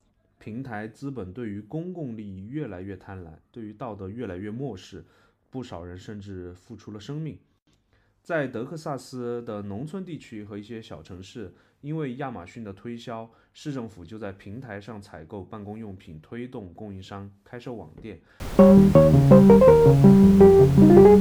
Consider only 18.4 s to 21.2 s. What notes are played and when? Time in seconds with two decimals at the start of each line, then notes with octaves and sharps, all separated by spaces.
18.59 G3 C#5
18.77 D#2
18.95 D#2 C#5
19.13 C#3
19.31 G3 C5
19.49 D#2 A#4
19.61 C5
19.68 D#2 A#4
19.86 C#3
20.04 G3
20.23 F2
20.40 F2 G4
20.59 C#3
20.78 G3 D#4
20.90 F4
20.95 F2 G4
21.05 G#4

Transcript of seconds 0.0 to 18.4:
平台资本对于公共利益越来越贪婪，对于道德越来越漠视，不少人甚至付出了生命。在德克萨斯的农村地区和一些小城市，因为亚马逊的推销，市政府就在平台上采购办公用品，推动供应商开设网店，